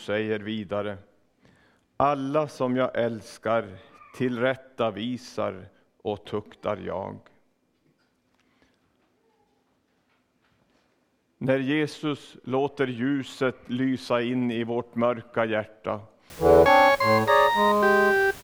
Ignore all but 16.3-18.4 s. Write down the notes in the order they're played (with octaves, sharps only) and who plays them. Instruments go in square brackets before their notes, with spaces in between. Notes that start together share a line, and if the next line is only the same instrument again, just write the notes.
[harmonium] E2 D3 E3
[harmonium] C4 D4 [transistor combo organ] C#5 G#5
[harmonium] A2 C#5 [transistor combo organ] C6
[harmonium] G#4 C#5 D5 [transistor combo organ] A#5
[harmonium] G#3
[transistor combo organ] G4